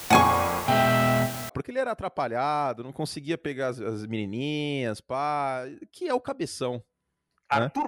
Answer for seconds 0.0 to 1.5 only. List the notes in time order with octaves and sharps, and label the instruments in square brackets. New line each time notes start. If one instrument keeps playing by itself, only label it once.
[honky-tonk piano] F2 A#2 [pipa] F#5 G#5 C#6
[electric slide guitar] B2 G#3 [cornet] E5 [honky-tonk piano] G5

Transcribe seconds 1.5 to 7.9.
porque ele era atrapalhado, não conseguia pegar as, as menininhas, pá, que é o cabeção. Né? Arthur né?